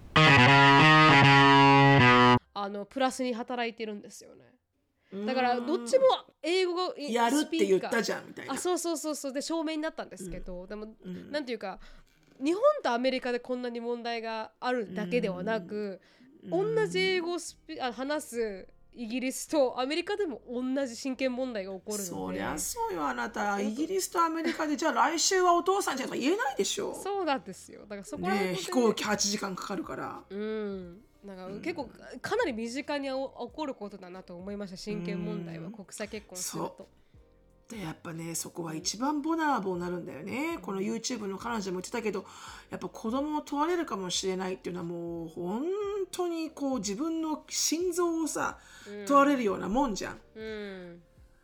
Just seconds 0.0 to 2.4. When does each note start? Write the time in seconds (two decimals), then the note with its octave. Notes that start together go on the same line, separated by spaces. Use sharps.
0.17 D#3
0.27 C#3
0.38 B2
0.48 C#3
0.79 D#3
1.09 C#3
1.24 C#3
2.00 B2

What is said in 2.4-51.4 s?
あのプラスに働いてるんですよね。だからどっちも英語がやるって言ったじゃゃんみたいな。あそうそうそうそう。で証明になったんですけど、でも、なんていうか日本とアメリカでこんなに問題があるだけではなく、同じ英語をスピあ話すイギリスとアメリカでも同じ真剣問題が起こるので。そりゃそうよあなた。イギリスとアメリカでじゃあ来週はお父さんじゃとか言えないでしょ。そうなんですよ。だからそこら辺飛行機8時間かかるから。うん。なんか結構かなり身近に起こることだなと思いました真剣問題は。国際結婚すると。でやっぱねそこは一番ボナラボになるんだよね、この YouTube の彼女も言ってたけど やっぱ子供を問われるかもしれないっていうのはもう本当にこう自分の心臓をさ問われるようなもんじゃん、うん。